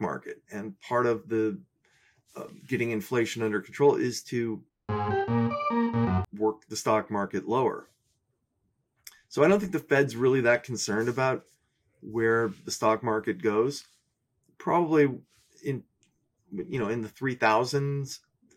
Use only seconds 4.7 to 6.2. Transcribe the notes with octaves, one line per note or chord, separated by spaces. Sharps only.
G#2
G4
A#2
D5
A#3
A#2
F#2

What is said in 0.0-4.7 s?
market. And part of the uh, getting inflation under control is to